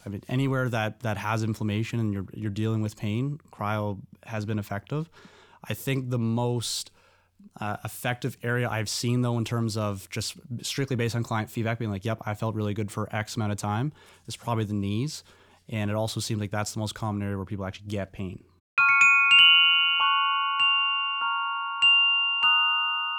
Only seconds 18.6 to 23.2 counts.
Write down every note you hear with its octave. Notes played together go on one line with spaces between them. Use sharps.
A5 C#6 F6 D#7
C#7
D#7
F7
F#7
A5 C#6 F#6
F7
A#5 C#6 F6
F7
A#5 D#6 F#6 F7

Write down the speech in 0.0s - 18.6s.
I mean, anywhere that that has inflammation and you're you're dealing with pain, cryo has been effective. I think the most uh, effective area I've seen though, in terms of just strictly based on client feedback, being like, "Yep, I felt really good for X amount of time," is probably the knees, and it also seems like that's the most common area where people actually get pain.